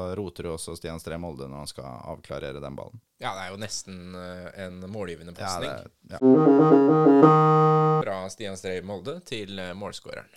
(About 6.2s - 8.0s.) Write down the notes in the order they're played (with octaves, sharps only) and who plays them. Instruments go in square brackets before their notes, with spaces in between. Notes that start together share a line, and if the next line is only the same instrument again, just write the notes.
[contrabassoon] C3
D#3
C#3
D#3
C#3
D#3
C#3
D#3